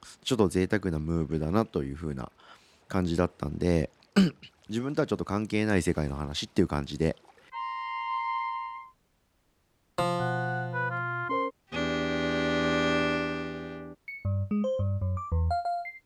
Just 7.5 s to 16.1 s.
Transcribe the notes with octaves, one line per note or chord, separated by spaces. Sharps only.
A#5 C6
C3 F3
B2 F#5
B4
F4
C#4 A#4 C5 C6
E2 D4 G4
C#7
G2
G#3
C5
G2
F#2
D6
E2
F5
F5
C7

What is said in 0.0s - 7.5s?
ちょっと贅沢なムーブだなという風な感じだったんで自分とはちょっと関係ない世界の話っていう感じで、